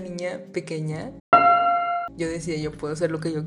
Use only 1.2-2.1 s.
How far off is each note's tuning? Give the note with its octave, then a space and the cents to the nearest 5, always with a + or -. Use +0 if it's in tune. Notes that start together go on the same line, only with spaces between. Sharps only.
F5 +0 E6 +45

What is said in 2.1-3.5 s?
Yo decía, yo puedo hacer lo que yo